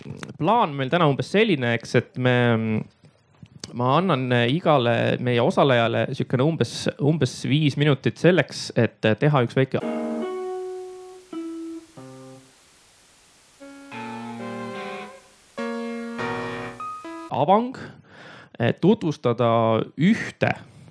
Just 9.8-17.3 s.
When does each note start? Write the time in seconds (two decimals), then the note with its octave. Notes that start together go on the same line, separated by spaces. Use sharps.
9.81 A3 A#3 D#4 G#4 A#4
10.22 F#4 F#5
11.33 E4
11.97 C3
13.61 C#4
13.93 A#2 A4
14.40 G3 C5
14.75 G#3 F#4
15.58 A#3 C#5
16.18 A1 B2 A#4
16.80 D#6
17.04 E4